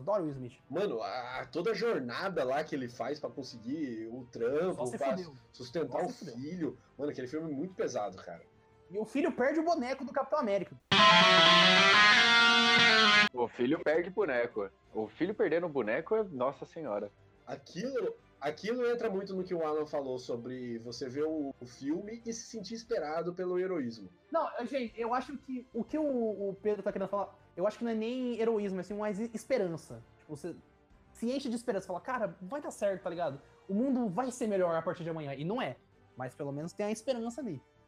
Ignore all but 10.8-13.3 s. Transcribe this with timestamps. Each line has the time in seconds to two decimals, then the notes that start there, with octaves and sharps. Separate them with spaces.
10.92 G3
10.97 G#3 E5
11.11 F3
11.21 F#3
11.37 E3
11.45 F3
11.62 F#3
11.77 G3
11.93 G#3 F#5
12.12 B3
12.17 A#3
12.79 A#3
12.89 A3
13.05 G#3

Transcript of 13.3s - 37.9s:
O filho perde boneco. O filho perdendo boneco é Nossa Senhora. Aquilo, aquilo entra muito no que o Alan falou sobre você ver o, o filme e se sentir esperado pelo heroísmo. Não, gente, eu acho que o que o, o Pedro tá querendo falar, eu acho que não é nem heroísmo, é assim, mais esperança. Tipo, você se enche de esperança, fala, cara, vai dar certo, tá ligado? O mundo vai ser melhor a partir de amanhã. E não é. Mas pelo menos tem a esperança ali.